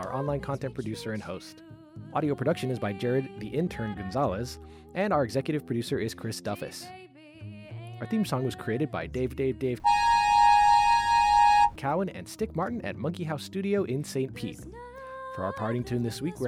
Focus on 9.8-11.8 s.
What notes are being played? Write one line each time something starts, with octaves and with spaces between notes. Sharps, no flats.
G#5 A#5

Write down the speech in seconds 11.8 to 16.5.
Cowan and Stick Martin at Monkey House Studio in St. Pete. For our parting tune this week, we're